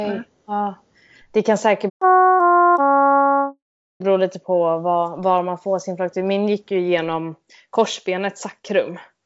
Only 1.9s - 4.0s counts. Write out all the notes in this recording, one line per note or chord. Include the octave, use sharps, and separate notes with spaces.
F#4
F4
C#4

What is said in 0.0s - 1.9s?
Mm. Ja. Det kan säkert